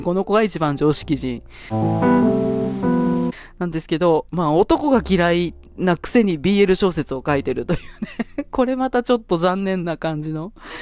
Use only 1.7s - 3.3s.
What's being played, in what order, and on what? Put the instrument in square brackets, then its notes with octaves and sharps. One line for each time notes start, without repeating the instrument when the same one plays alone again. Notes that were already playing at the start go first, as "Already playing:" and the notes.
Already playing: [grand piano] A2
E3
G3 B3
C3 A3
G3
G3
F3 B3
F3